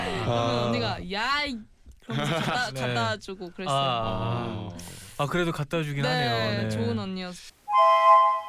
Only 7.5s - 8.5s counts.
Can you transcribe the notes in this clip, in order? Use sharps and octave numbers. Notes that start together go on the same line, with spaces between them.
E5 G#5 C6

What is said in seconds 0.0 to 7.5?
아. 언니가 야 이- 그러면서 갖다, 네. 갖다 주고 그랬어요. 아, 아 그래도 갖다 주긴 네, 하네요. 네. 좋은 언니였